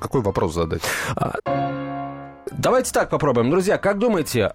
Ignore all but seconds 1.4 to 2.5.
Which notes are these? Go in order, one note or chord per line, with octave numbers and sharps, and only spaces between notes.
C#2 F4 C5 C#5 C#6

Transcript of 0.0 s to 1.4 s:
какой вопрос задать? А,